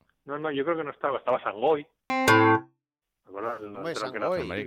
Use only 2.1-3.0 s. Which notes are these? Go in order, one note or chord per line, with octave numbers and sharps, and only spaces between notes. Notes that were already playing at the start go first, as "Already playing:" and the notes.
Already playing: C4
A2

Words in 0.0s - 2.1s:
No, no, yo creo que no estaba. Estaba Sangoy.